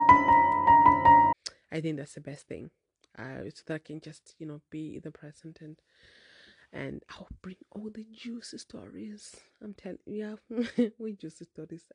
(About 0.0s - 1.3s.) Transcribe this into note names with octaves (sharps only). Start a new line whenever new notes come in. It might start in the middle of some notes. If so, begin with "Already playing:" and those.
Already playing: A#5
B5
A#5
A#5
B5
A#5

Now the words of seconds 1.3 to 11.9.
I think that's the best thing. Uh, so that I can just you know be in the present and and I'll bring all the juicy stories. I'm telling yeah, we juicy stories.